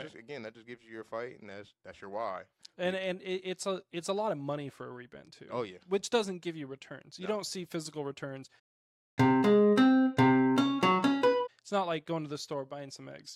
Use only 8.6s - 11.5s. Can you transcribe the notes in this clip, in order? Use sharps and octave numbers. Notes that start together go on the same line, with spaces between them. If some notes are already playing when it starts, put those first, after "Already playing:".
C3
G#3
C4
C3
C#4
F#3
C#4
B4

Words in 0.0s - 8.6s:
just again, that just gives you your fight, and that's that's your why. and and it, it's a it's a lot of money for a rebrand too. Oh yeah, which doesn't give you returns. You No. don't see physical returns.